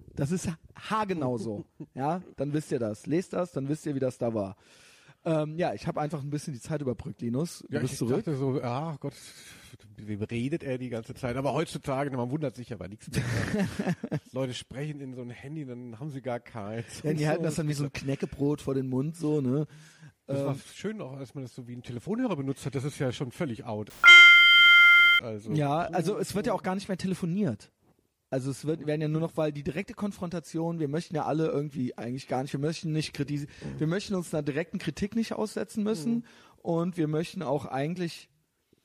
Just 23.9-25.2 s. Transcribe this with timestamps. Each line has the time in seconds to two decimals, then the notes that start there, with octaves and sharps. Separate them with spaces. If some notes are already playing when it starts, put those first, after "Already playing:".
24.04 F6 C7 G7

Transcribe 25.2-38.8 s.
Also Ja, also es wird ja auch gar nicht mehr telefoniert. Also es wird, werden ja nur noch, weil die direkte Konfrontation, wir möchten ja alle irgendwie eigentlich gar nicht, wir möchten nicht kritisieren, wir möchten uns einer direkten Kritik nicht aussetzen müssen und wir möchten auch eigentlich,